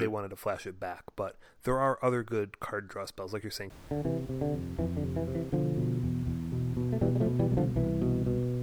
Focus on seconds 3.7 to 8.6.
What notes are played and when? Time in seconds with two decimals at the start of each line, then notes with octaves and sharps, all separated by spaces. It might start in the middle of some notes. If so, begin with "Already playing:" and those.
3.91 D3
4.05 C3 E3
4.29 C3
4.41 D3
4.53 F2
4.79 F2 E3
4.97 D3
5.03 C3
5.16 E3
5.28 C3
5.35 E3
5.52 B2 D3 F3
5.77 B2
6.03 E2
6.27 E2
6.52 B2
6.77 B2
6.93 A3
7.01 B2 E3 G3
7.15 G3
7.20 F3 A3
7.26 B2
7.39 E3 G3
7.51 C2 G3
7.57 D3 F3
7.76 C2 E3
8.02 B2
8.26 B2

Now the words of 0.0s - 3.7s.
they wanted to flash it back. But there are other good card draw spells, like you're saying.